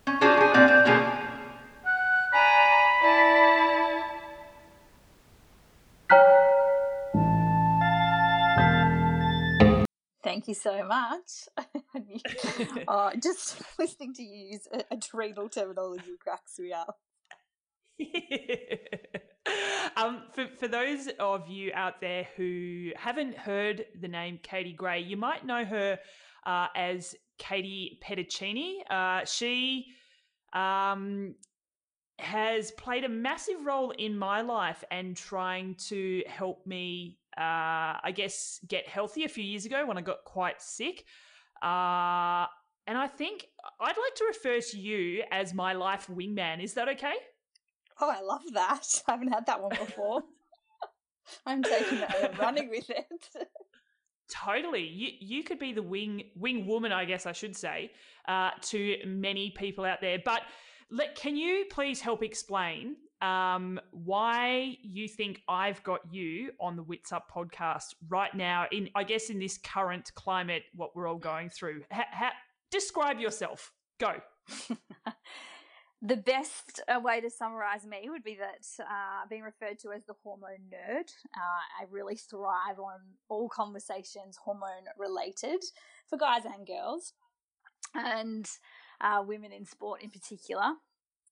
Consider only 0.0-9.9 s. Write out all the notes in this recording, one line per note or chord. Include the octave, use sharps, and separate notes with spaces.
C#4
C#4 D4 F4 F#4 G#4 C5
F3 G#4
A#2 G3 C4 D5 F#5
C4
B2 D3 F3 A#3 C#4 G#4
F#5 F#6
D5 G#5 A#5 B5
E4 D5 A5
C#5 G5 A#5 F6 F#6 B6
A1 A5
F5 A6
E1 G6 B6
A6
D2 G#2 G#4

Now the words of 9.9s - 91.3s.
Thank you so much. uh, just listening to you use adrenal terminology cracks me up. um, for, for those of you out there who haven't heard the name Katie Gray, you might know her uh, as Katie Petticini. Uh, she um, has played a massive role in my life and trying to help me, uh, I guess, get healthy a few years ago when I got quite sick. Uh, and I think I'd like to refer to you as my life wingman. Is that okay? Oh, I love that. I haven't had that one before. I'm taking that and running with it. Totally, you you could be the wing wing woman, I guess I should say, uh, to many people out there. But let, can you please help explain um, why you think I've got you on the Wits Up podcast right now? In I guess in this current climate, what we're all going through. describe yourself. Go. the best uh, way to summarize me would be that uh, being referred to as the hormone nerd. Uh, I really thrive on all conversations hormone related for guys and girls, and uh, women in sport in particular.